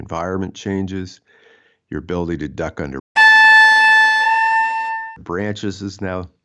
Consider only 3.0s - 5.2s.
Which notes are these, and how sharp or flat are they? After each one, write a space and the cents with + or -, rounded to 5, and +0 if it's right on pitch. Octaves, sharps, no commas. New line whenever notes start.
A5 -10
A5 +30